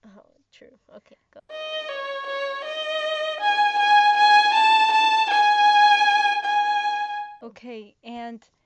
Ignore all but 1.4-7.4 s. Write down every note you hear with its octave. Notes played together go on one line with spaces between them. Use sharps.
D#5
C#5
C#5
D#5
G#5
G#5
G#5
A5
A5
G#5
G#5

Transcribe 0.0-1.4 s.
Oh, true. Okay, go.